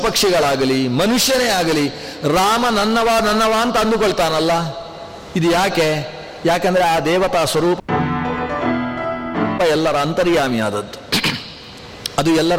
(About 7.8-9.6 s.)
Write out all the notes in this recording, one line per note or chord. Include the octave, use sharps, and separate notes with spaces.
E2 D3 F3 B3 A4
B4
B4
D5
B2 B3 E4 F5
E5
A2 F3 A3 D4 F4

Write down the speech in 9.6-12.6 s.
ಎಲ್ಲರ ಅಂತರ್ಯಾಮಿಯಾದದ್ದು. ಅದು ಎಲ್ಲರ